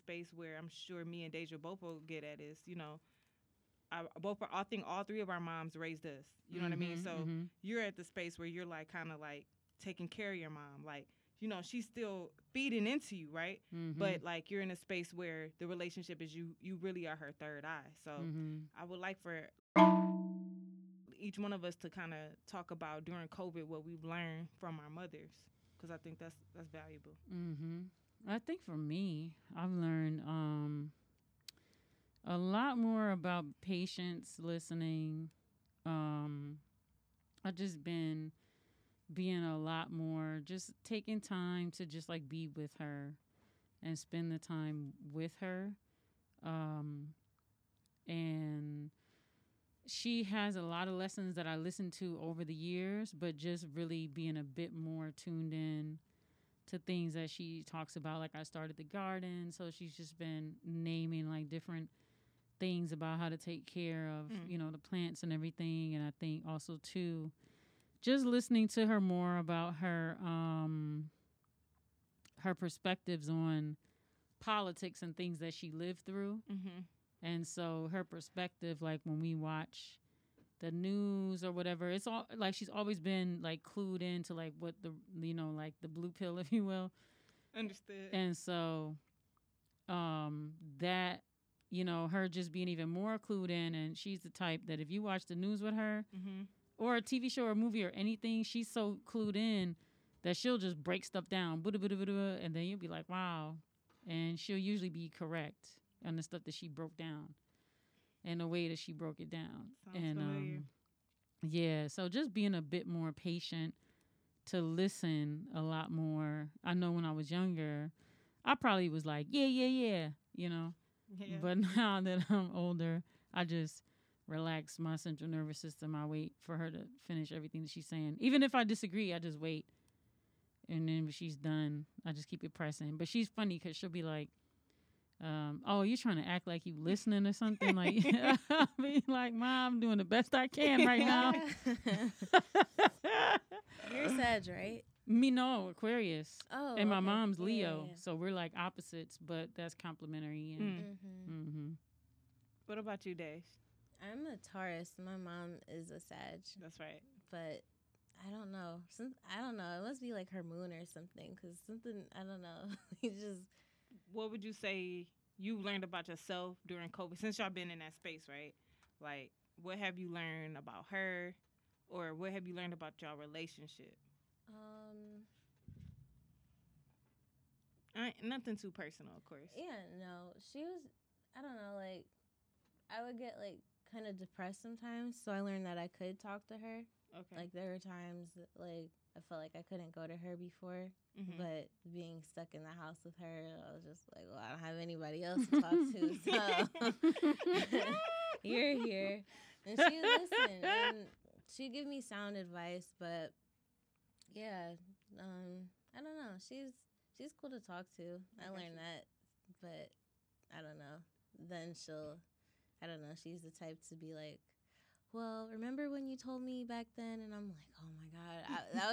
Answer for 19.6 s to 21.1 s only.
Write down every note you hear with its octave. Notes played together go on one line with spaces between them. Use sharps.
F#3 D#4 E4 E5 A5 B5